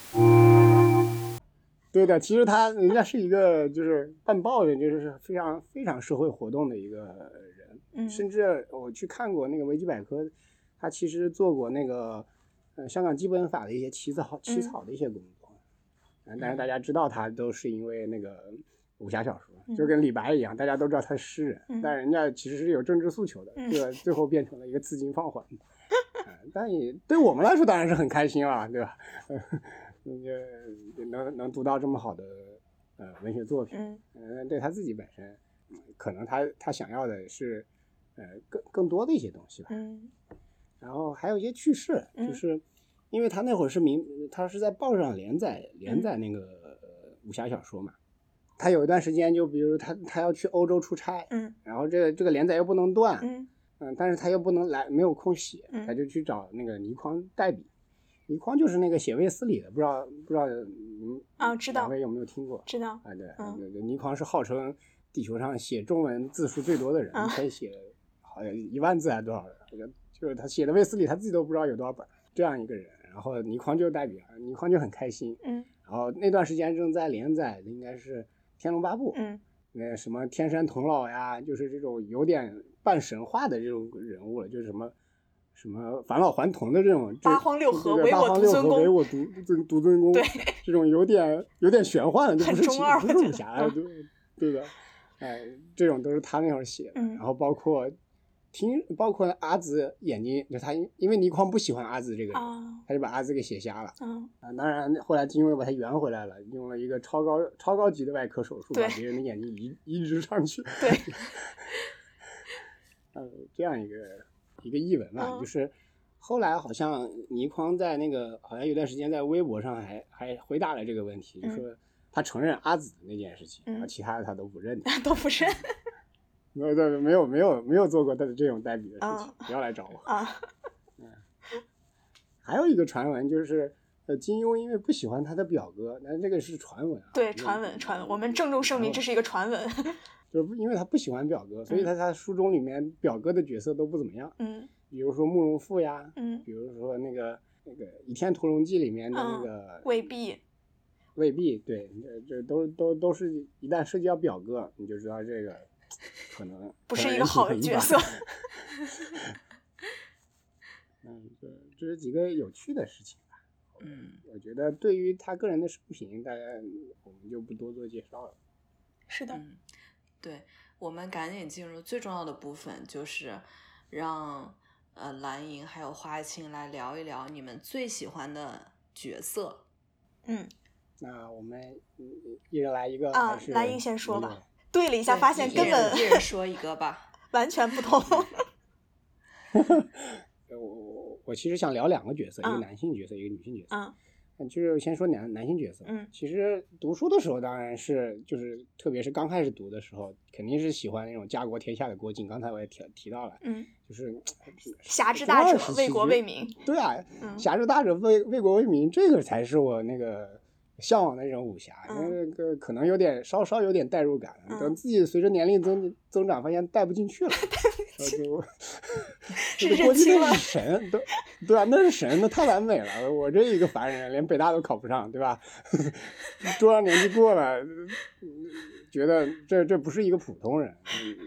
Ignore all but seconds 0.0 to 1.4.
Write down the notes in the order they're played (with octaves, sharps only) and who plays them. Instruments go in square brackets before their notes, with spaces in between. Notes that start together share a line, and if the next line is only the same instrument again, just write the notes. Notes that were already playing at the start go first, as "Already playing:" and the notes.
[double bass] A#2 [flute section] D#4 F4 G5